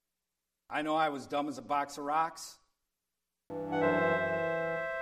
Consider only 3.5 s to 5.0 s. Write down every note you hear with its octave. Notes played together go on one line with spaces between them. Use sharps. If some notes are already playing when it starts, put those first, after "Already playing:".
Already playing: G2 E3
F#5
F#2 C5 E5
E3